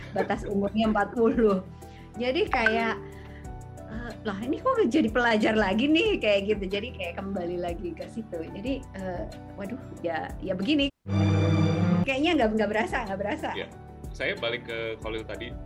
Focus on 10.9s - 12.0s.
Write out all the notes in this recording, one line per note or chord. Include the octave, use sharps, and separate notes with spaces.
G2 D#3 E3 D6
G#2 F3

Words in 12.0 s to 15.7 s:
Kayaknya nggak nggak berasa nggak berasa. Ya. saya balik ke Khalil tadi.